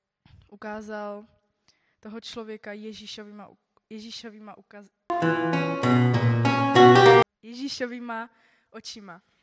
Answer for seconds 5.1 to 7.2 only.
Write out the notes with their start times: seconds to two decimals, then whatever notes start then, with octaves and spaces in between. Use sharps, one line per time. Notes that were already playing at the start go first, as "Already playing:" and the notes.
Already playing: F4
5.22 E3
5.53 C#4
5.83 B2
6.14 A#2
6.45 C#4
6.75 B2 F#4
6.95 G4
7.06 A#3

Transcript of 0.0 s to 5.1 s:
ukázal toho člověka Ježíšovýma, Ježíšovýma, ukaz,